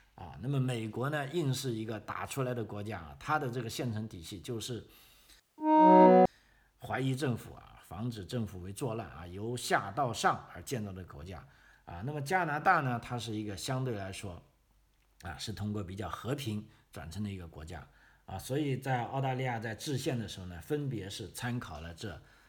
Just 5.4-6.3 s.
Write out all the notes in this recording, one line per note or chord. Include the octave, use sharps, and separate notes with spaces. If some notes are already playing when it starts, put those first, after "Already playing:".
D#4
F#3
B3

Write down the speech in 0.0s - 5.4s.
啊。那么美国呢，硬是一个打出来的国家啊，它的这个宪政体系就是